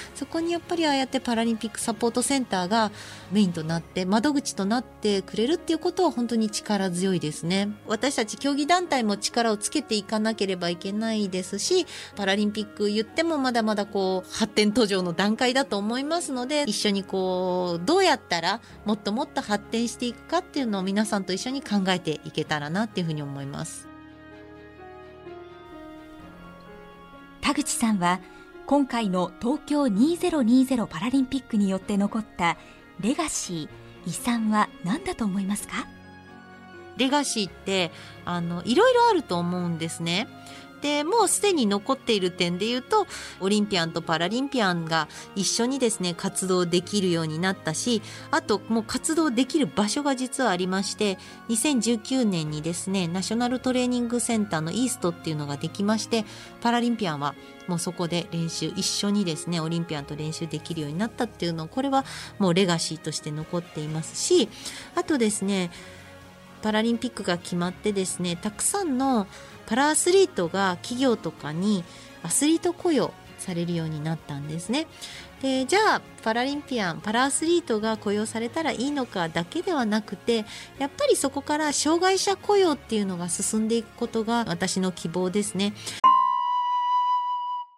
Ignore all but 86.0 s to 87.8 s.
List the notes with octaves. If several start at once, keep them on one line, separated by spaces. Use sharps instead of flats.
B5 C6